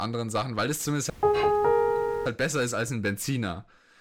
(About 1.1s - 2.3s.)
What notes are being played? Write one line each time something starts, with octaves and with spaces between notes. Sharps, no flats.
G#4
G#4
A#4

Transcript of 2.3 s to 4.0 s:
halt besser ist als ein Benziner.